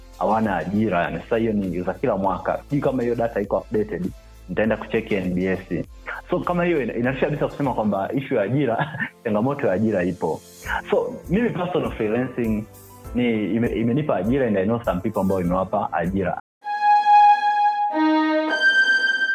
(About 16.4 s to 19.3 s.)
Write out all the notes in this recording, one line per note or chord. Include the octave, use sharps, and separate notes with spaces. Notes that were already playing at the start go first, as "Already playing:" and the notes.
G#5
D#4
G6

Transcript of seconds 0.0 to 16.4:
hawana ajira. Yani sasa hiyo ni za kila mwaka. Sijui kama hiyo data iko updated. Nitaenda kucheki nbs so kama hiyo inaisha kabisa kusema kwamba ishu ya ajira changamoto ya ajira ipo. So mimi personal freelancing ni ime, imenipa ajira and I know some people ambao imewapa ajira.